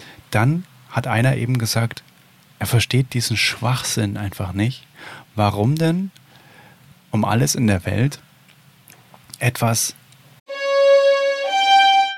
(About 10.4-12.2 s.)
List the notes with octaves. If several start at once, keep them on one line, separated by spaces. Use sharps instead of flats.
C#5
G5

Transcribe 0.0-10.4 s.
dann hat einer eben gesagt, er versteht diesen Schwachsinn einfach nicht. Warum denn um alles in der Welt etwas